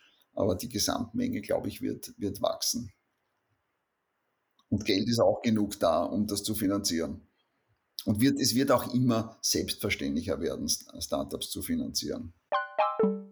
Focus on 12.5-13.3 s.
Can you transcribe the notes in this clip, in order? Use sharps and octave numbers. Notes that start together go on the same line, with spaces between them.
D5 G5 C6 F#6
D#5 G5 G#5 C6 D6 E6
G3 A4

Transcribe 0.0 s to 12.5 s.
Aber die Gesamtmenge, glaube ich, wird, wird wachsen. Und Geld ist auch genug da, um das zu finanzieren. Und wird, es wird auch immer selbstverständlicher werden, Startups zu finanzieren.